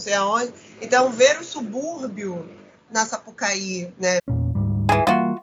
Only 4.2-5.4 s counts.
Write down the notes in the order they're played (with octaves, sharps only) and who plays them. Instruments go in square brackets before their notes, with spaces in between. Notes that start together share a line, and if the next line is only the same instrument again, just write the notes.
[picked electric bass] E2 A#2 C#4
D2 G#2 G3
[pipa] E3 G#4
[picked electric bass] E3 G3 A#3 [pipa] F4 F#4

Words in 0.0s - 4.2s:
sei aonde. Então, ver o subúrbio na Sapucaí, né?